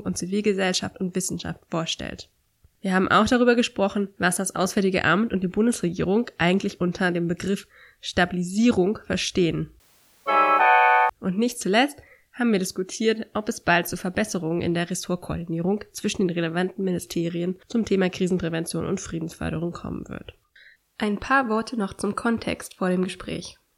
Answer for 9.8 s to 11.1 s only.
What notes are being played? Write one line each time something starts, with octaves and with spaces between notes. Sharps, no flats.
G#2 G3 A4 C#5 E5 G#5
B4 C#5 D#5 F#5 G5 A5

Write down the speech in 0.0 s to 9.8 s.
und Zivilgesellschaft und Wissenschaft vorstellt. Wir haben auch darüber gesprochen, was das Auswärtige Amt und die Bundesregierung eigentlich unter dem Begriff Stabilisierung verstehen.